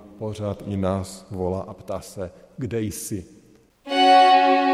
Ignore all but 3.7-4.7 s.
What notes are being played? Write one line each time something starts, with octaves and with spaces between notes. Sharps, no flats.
C#4 F#4 F#5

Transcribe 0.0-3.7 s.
pořád i nás volá a ptá se, kde jsi.